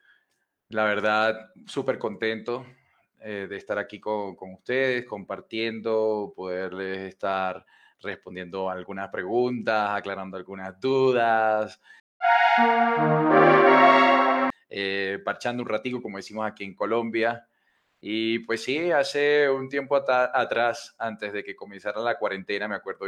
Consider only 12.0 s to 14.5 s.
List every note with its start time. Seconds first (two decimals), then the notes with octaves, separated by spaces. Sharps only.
12.20 F5 F#5 G#5 A#5
12.57 A#3
12.96 D#3
13.28 C4 F4 G4 C#5 D5
13.65 C#5 E5 F5 A#5 C#6
14.08 C4